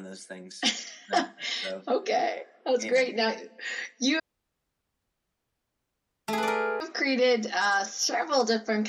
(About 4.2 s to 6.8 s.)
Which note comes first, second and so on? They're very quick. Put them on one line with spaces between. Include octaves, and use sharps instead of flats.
A3 G#4 B4 D5 A#4